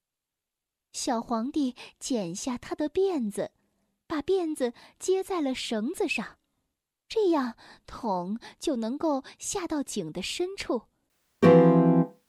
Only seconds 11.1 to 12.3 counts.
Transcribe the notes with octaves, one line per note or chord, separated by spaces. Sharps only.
E3 F3 C4 E4 F#4 G4